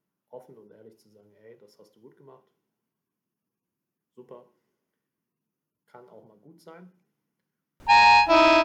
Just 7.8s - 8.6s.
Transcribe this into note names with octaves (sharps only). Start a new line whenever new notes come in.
G#5 A#5
D#4 E4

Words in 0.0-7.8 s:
offen und ehrlich zu sagen, hey, das hast du gut gemacht. Super. Kann auch mal gut sein.